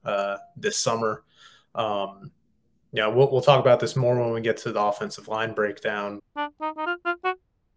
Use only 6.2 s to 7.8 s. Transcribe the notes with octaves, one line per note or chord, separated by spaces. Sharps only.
D4
D#4
D#4
F4
F4
F#4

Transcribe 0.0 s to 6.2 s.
uh, this summer. Um, we'll, we'll talk about this more when we get to the offensive line breakdown.